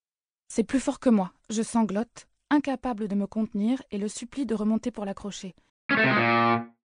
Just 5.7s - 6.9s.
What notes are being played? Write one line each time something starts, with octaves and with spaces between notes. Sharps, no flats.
C#4
A3
C3
G#3
A#2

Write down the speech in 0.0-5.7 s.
C'est plus fort que moi. Je sanglote, incapable de me contenir, et le supplie de remonter pour l'accrocher.